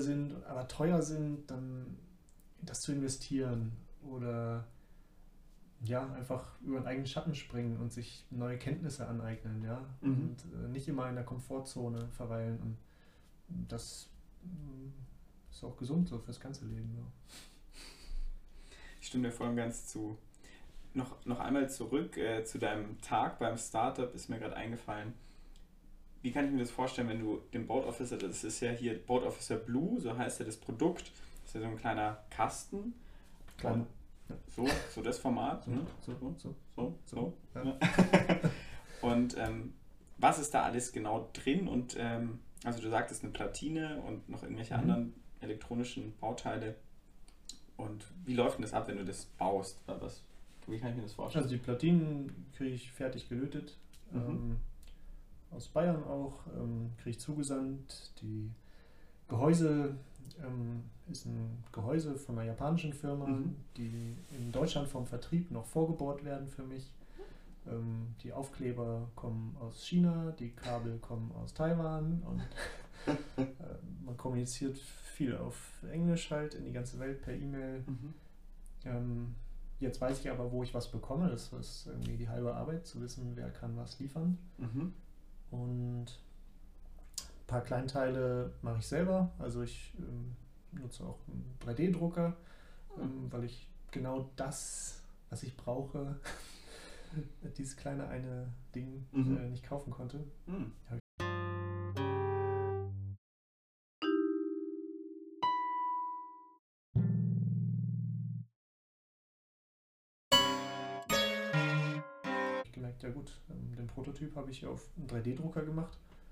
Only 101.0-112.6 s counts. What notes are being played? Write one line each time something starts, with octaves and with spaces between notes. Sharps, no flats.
G2 F3
C#3 G4
D#4 E4 G4
B5
A#2 D#3 F3 G3
G2 C3 C#5 B5
G#3 C#5 D#6
D3
G2 C4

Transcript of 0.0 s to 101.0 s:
sind, aber teuer sind, dann das zu investieren oder ja, einfach über den eigenen Schatten springen und sich neue Kenntnisse aneignen, ja. Mhm. Und äh, nicht immer in der Komfortzone verweilen. Und das mm, ist auch gesund so fürs ganze Leben. Ja. Ich stimme dir voll und ganz zu. Noch, noch einmal zurück äh, zu deinem Tag beim Startup ist mir gerade eingefallen. Wie kann ich mir das vorstellen, wenn du den Board Officer, das ist ja hier Board Officer Blue, so heißt ja das Produkt, ist ja so ein kleiner Kasten. Klein. So, so das Format. So, ne? so, so, so, so. so. Ja. Und ähm, was ist da alles genau drin? Und ähm, also du sagtest eine Platine und noch irgendwelche Mhm. anderen elektronischen Bauteile. Und wie läuft denn das ab, wenn du das baust? Was, wie kann ich mir das vorstellen? Also die Platinen kriege ich fertig gelötet. Mhm. Ähm, aus Bayern auch. Ähm, kriege ich zugesandt. Die Gehäuse ähm, ist ein Gehäuse von einer japanischen Firma, Mhm. die in Deutschland vom Vertrieb noch vorgebohrt werden für mich. Ähm, die Aufkleber kommen aus China, die Kabel kommen aus Taiwan und äh, man kommuniziert viel auf Englisch halt in die ganze Welt per E-Mail. Mhm. Ähm, jetzt weiß ich aber, wo ich was bekomme. Das ist irgendwie die halbe Arbeit, zu wissen, wer kann was liefern. Mhm. Und paar Kleinteile mache ich selber. Also ich ähm, nutze auch einen 3D-Drucker, ähm, weil ich genau das, was ich brauche, dieses kleine eine Ding Mhm. äh, nicht kaufen konnte. Mhm. Habe